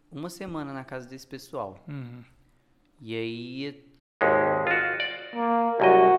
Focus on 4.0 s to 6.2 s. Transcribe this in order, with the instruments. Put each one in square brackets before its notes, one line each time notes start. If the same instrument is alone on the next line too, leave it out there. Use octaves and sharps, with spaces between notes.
[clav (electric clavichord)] G#1 D#2 G#3
F4 F#4
D5
[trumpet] A#3
[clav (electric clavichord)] C2 F#2 D#5 [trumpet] F#4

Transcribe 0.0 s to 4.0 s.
uma semana na casa desse pessoal. Uhum. E aí,